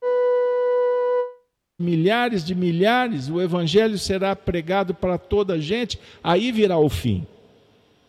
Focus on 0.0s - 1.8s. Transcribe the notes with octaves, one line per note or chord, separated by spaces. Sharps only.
B4